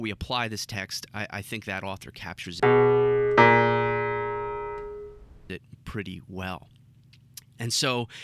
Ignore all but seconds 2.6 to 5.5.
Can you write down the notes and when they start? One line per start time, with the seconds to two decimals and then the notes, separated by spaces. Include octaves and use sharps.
2.63 B2 G#4
3.38 A#2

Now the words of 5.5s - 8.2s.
it pretty well. And so,